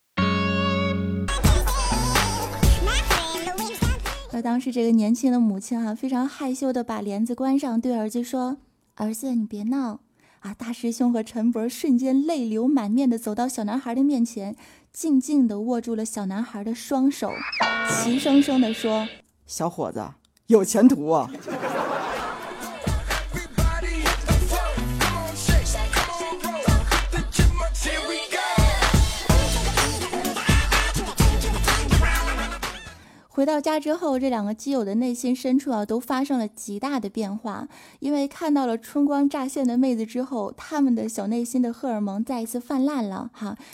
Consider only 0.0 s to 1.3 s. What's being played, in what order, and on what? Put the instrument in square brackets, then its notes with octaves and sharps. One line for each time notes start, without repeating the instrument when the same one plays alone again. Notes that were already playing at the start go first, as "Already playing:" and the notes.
[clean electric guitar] F#2 G#3 [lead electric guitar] C#5